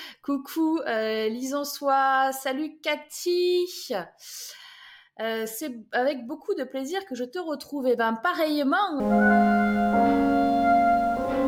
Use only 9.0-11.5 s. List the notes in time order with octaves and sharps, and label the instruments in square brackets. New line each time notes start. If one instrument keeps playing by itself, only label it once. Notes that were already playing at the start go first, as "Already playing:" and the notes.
Already playing: [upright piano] G#3 C4
[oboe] F5
F#5
F5
[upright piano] A#3 C#4 [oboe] F5
[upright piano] C4
C#4
C4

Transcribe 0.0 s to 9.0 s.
coucou euh, Lisançois, salut Cathy. Euh, c'est avec beaucoup de plaisir que je te retrouve. Et eh ben pareillement,